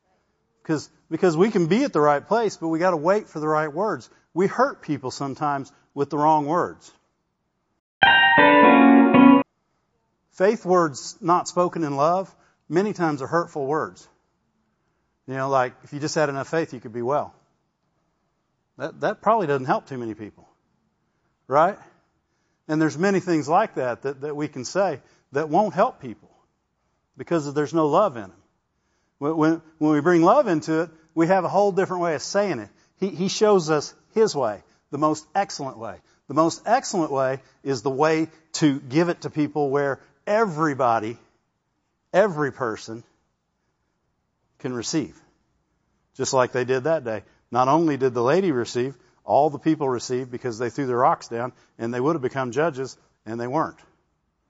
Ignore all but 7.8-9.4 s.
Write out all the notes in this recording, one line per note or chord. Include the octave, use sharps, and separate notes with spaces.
G5 A#5
D4 A4 B4
A#3 C#4 F4 F#4
B3 C#4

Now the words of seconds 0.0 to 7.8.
Because, because we can be at the right place, but we gotta wait for the right words. We hurt people sometimes with the wrong words.